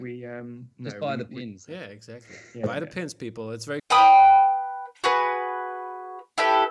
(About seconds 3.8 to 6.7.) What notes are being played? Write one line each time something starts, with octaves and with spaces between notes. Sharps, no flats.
B4 G5 B5 D#6
F#4 G#4 B4
E4 G4 A4 B4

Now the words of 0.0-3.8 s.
We um. Just buy we- the we- pins. yeah exactly Yeah, buy the pins people it's very